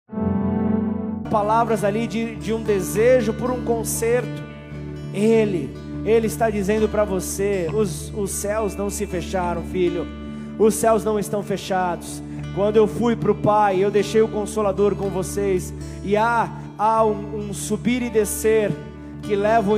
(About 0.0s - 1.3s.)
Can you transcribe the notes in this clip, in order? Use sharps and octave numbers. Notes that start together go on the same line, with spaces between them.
F1 F#2 G3 A3 B3